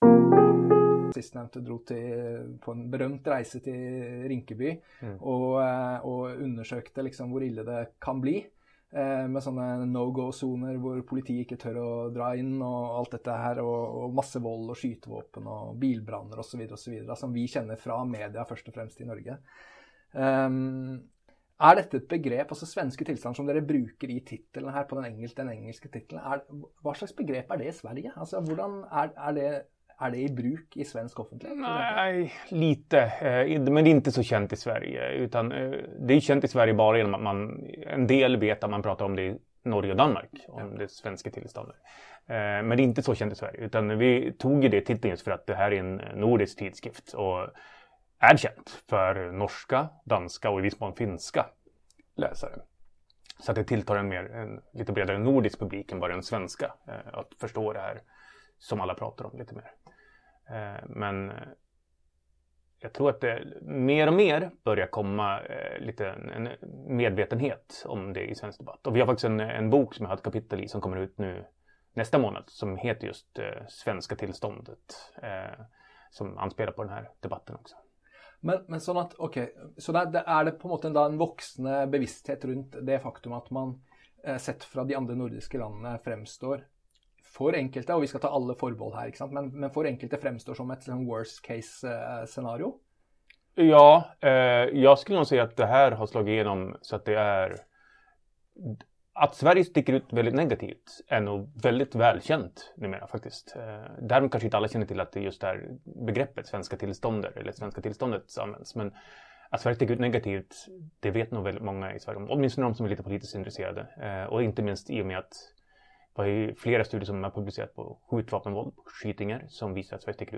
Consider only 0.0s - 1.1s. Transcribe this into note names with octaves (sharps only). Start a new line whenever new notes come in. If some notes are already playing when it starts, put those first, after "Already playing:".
C3 F3 A#3 A#4
G4
G#4
G#4